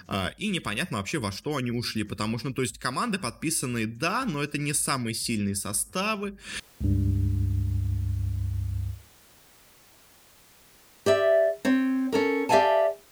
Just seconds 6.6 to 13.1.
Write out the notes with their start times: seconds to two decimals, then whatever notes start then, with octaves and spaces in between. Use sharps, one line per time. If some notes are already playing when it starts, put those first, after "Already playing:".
6.81 C#2 G2
11.06 G4 D5 E5
11.65 C4 C#5
12.12 C#4 A4 A#4
12.49 G4 D5 E5 F5 G#5 A5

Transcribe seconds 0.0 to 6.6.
и непонятно вообще, во что они ушли, потому что, ну, то есть, команды подписаны, да, но это не самые сильные составы,